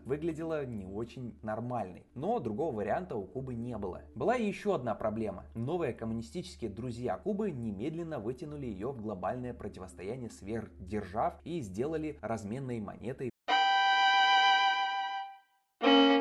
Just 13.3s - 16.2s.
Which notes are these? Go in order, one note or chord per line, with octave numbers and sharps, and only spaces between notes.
G5 B5
A#3 C#4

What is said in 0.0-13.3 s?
выглядела не очень нормальной. Но другого варианта у Кубы не было. Была еще одна проблема. Новые коммунистические друзья Кубы немедленно вытянули ее в глобальное противостояние сверхдержав и сделали разменной монетой